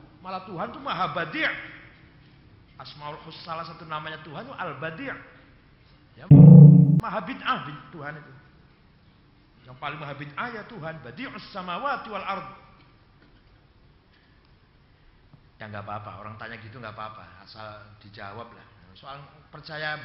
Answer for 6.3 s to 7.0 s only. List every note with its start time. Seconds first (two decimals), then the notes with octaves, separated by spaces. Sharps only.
6.31 D3
6.33 C#4
6.36 F3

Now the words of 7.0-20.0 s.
maha bid'ah Tuhan itu. Yang paling maha bid'ah ya Tuhan, Badi'us samawati wal ard. Ya nggak apa-apa, orang tanya gitu nggak apa-apa, asal dijawab lah. Soal percaya